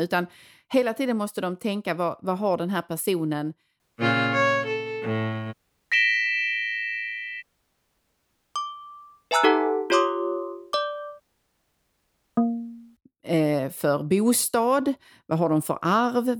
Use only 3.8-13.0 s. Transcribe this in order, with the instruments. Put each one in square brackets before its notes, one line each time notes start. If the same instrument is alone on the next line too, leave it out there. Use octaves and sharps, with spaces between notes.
[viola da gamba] A#2 C#3 F4
C#5
A4
A2
[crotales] A#6 B6 D7 E7 G7
[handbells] D6
B4 E5 G#5 A#5 E6 F#6
D#4 G4 A4 F#5 A5
F4 G4 C#5 C6 D6 D#6
D5 D6
A#3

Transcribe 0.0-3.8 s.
Utan hela tiden måste de tänka vad, vad har den här personen